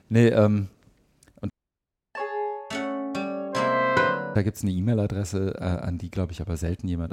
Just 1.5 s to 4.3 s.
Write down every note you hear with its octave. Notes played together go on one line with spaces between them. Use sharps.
G#4 C#5 A5
A3 C#4 F#5
G3 C#5
C3 G#3 A#3 E4 C5 E5
D3 F#3 B4